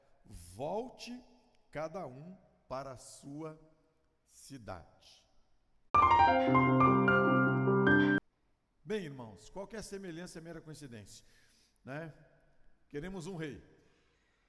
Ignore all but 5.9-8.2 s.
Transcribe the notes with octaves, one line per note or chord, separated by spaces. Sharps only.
D6
C6
A#5
G5
C4 F5
C3
C6
C3
D6
G3
C4 F6
C3
C3
G3
D4 G6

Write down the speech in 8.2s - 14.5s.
Bem, irmãos, qualquer semelhança é mera coincidência, né? Queremos um rei.